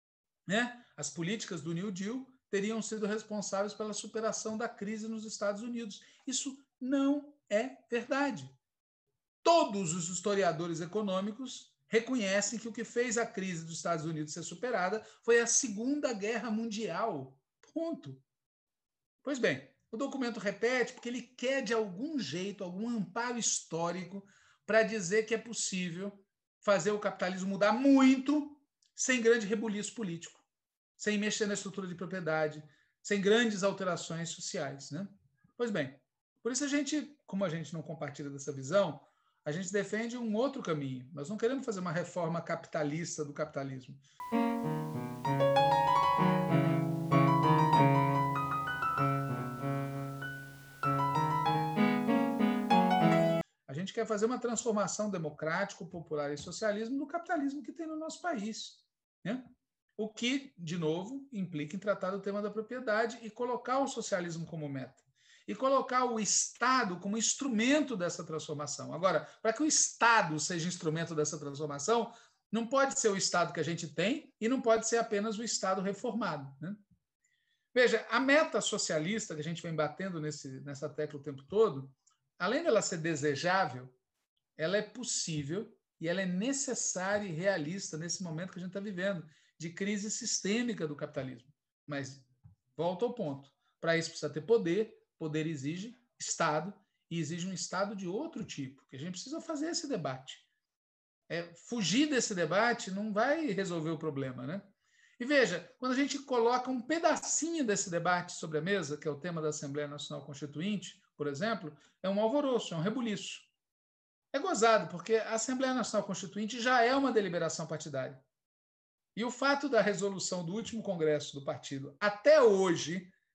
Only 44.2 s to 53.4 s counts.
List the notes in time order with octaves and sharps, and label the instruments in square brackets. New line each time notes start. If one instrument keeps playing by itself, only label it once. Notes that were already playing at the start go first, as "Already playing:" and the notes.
Already playing: [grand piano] B5
[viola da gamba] A#3 C#4
D#3
B2
[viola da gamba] C#3 [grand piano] A#5
[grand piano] C#5
[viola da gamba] D#3 [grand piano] G#5
[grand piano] A#5
B5
C#6
B5
[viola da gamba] D#3 F#3
C#3 E3
[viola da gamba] C#3 E3 [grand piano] C#6
[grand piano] B5
[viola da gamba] D#3 [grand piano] B5
[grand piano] A#5
[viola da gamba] C#3 [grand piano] A#5
[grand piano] B5
B5
D#6
D#6
F#6
E6
[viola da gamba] C#3 [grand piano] E6
[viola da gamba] B2
C#3
[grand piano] F#6
[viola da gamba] C#3 [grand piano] E6
[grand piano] B5
[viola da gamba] D#3 [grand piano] A#5
[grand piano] B5
[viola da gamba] D#3 [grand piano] G#5
[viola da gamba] G#3 B3
A#3 C#4
G#3 B3
[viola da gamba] F#3 A#3 [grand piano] G#5
[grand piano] F#5
[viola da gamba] E3 G#3
[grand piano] E5